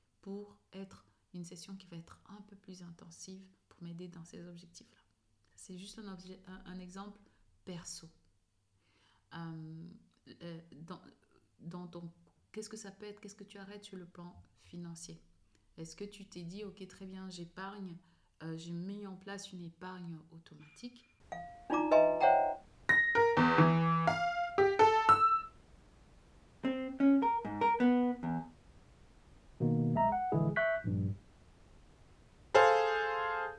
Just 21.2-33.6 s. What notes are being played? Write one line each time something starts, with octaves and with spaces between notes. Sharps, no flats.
F5
D4 D#4 F4 D5 A#5 D6
B4 D#5 E5 G#5 A#5 C6
C5 C#5 E5 F#5 G5 A#5
A#6
A#4
E2
E3
F5
G4
A4
E6
C4
C#4
A#4
G#2
A#4
B3
E2
B2 D#3 A#3
B1 G#3 E5 A#5
F#5
A#1 D3 E3 G#3 E4 G#4
E5 C#6 F#6 G6 B6
A#1 G2
G#4 A4 C5 F5